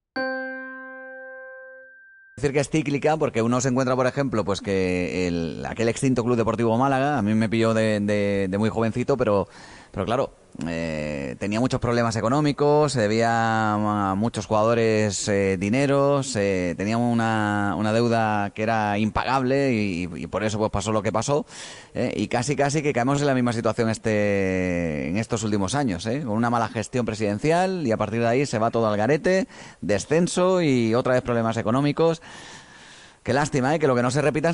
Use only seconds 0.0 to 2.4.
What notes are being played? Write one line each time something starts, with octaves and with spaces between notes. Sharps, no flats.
C4 G6